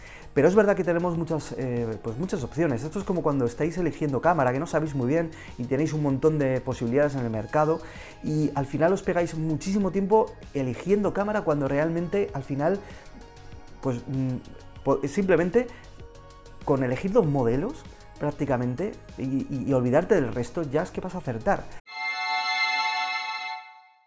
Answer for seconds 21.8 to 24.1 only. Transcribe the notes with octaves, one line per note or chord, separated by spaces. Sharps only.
F#5 A5 C#6 E6 C7